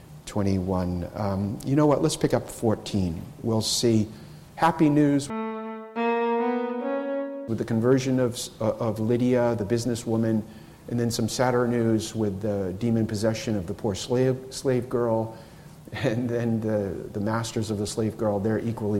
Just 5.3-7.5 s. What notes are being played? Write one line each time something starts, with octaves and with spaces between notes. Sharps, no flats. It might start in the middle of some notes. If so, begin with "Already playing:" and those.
Already playing: A3
A#3
B3
C#4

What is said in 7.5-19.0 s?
with the conversion of, uh, of Lydia, the businesswoman, and then some sadder news with the demon possession of the poor slave, slave girl. And then the, the masters of the slave girl, they're equally